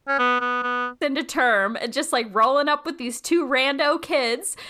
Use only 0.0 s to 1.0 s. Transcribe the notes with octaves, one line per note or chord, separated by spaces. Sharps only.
C#4
B3
B3
B3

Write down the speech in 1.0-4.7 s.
into term, and just like rolling up with these two rando kids,